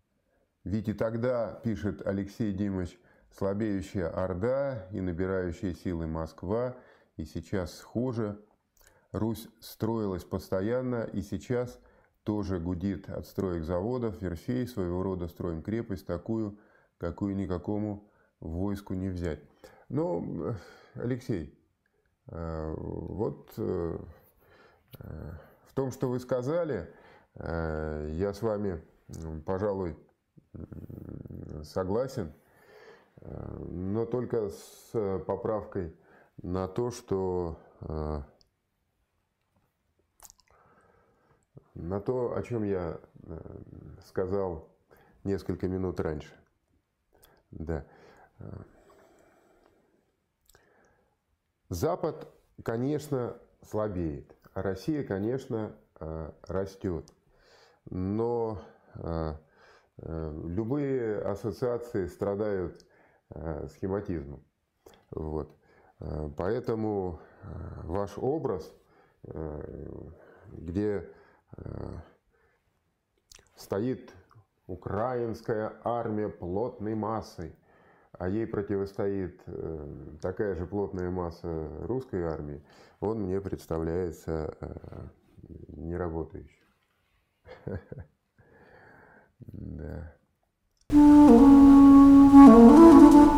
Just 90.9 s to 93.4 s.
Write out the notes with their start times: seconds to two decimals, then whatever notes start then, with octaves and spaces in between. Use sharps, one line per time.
90.93 D4
91.29 A#3
91.38 C#4
92.31 C#4
92.47 A3
92.54 A#3
92.69 D4
92.77 E4
92.92 C#4
93.00 D4
93.12 D4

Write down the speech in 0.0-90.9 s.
Ведь и тогда, пишет Алексей Димович, слабеющая Орда и набирающая силы Москва, и сейчас схоже. Русь строилась постоянно, и сейчас тоже гудит от строек заводов, верфей, своего рода строим крепость, такую, какую никакому войску не взять. Но, Алексей, э, вот э, э, в том, что вы сказали, я с вами, пожалуй, согласен, но только с поправкой на то, что э, на то, о чем я э, сказал несколько минут раньше. Да. Запад, конечно, слабеет, а Россия, конечно, э, растет. Но Э, любые ассоциации страдают схематизмом. Вот. Поэтому ваш образ, где стоит украинская армия плотной массой, а ей противостоит такая же плотная масса русской армии, он мне представляется неработающим. Да.